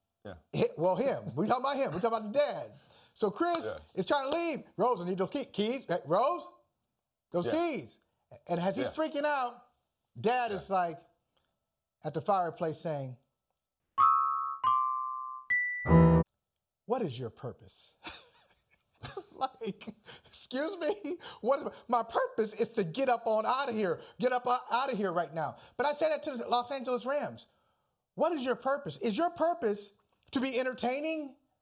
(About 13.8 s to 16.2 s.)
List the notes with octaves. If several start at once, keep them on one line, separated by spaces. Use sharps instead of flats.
C#6 D#6 E6
C6 D6
B6
D#2 E3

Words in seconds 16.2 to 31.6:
"What is your purpose?" like, excuse me, what? My purpose is to get up on out of here. Get up out of here right now. But I say that to the Los Angeles Rams. What is your purpose? Is your purpose to be entertaining,